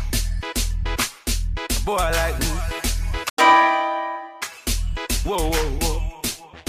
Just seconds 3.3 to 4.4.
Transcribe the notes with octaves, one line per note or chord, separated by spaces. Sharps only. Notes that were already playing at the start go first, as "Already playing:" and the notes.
E4 D5 D#5 G5